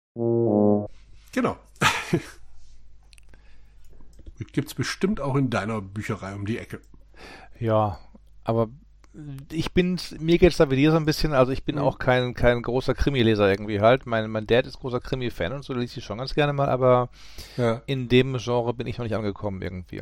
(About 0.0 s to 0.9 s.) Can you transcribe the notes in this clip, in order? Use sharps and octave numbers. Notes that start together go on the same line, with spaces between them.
A#2
G#2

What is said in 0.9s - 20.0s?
Genau. Gibt's bestimmt auch in deiner Bücherei um die Ecke. Ja, aber ich bin, mir geht's da wie dir so ein bisschen, also ich bin mhm. auch kein, kein großer Krimi-Leser irgendwie halt. Mein, mein Dad ist großer Krimi-Fan und so liest ich schon ganz gerne mal, aber ja. in dem Genre bin ich noch nicht angekommen irgendwie.